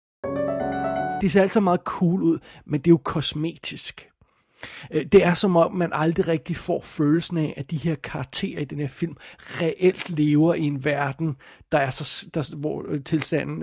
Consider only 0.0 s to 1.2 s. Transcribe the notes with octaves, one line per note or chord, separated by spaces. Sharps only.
C#2 C#3 F#3 C#5
D5
E5
C#2 C#3 F#3 F#5
F#5
E5
D3 F#3 F#5